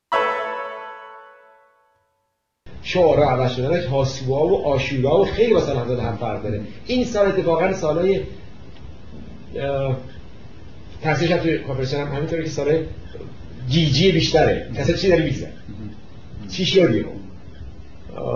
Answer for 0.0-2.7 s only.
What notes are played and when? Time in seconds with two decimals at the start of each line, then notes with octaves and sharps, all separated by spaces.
0.12 A4 B4 C#5 E5 B5